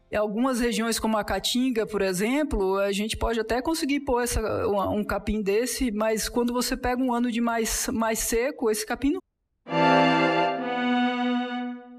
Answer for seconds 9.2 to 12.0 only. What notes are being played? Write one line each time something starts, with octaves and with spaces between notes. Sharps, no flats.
E3 C4 G4 D5 F5 A5
B3 F#5